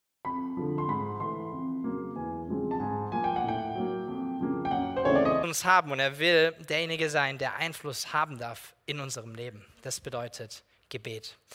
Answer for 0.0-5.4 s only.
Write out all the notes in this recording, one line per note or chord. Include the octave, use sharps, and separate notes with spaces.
F2 B5
D3 F3
C6
G#2 B5
E3 A3 C6
F2
C#3 F#3 A#3
E2 G#5
C#3 F3 G#3 C4
A5
G#2 G#5
F3 A#3 G#5
G5
F#5
A2 G5
F#3 A#3
F2
C#3 F3 A#3
G5
F#2 F#5
C5
C#3 E3 A3 C4 C#5
D5
D#5